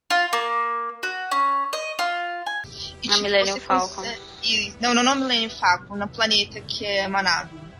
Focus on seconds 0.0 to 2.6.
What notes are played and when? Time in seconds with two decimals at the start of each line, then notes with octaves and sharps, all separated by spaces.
0.10 F4
0.33 A#3
1.03 F#4
1.31 C#4
1.73 D#5
1.99 F4
2.46 G#5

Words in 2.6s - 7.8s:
E, na tipo, Millennium Falcon. E, não, não na Millennium Falcon, na planeta que é uma nave.